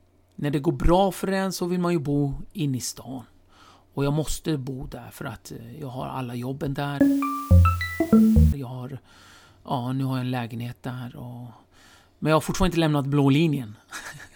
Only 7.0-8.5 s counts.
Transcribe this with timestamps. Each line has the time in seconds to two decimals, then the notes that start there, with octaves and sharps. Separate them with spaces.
7.01 C#4
7.22 D6
7.51 F2
7.65 E6
7.81 B6
8.00 E4
8.13 A3
8.36 D#2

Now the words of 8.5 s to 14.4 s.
Jag har, ja, nu har jag en lägenhet där. Och, men jag har fortfarande inte lämnat blå linjen.